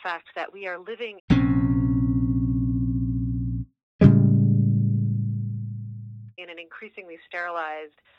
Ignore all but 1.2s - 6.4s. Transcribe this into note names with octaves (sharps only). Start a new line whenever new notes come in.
A#1 C3 C4 C#4
A2 C#3 G3 G#3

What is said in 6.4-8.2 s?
in an increasingly sterilized